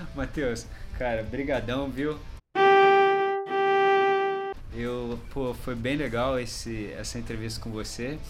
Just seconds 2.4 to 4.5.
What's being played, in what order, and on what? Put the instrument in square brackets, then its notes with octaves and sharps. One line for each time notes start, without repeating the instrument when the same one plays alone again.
[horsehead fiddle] G4
G4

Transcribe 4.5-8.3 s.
Eu, pô, foi bem legal esse, essa entrevista com você.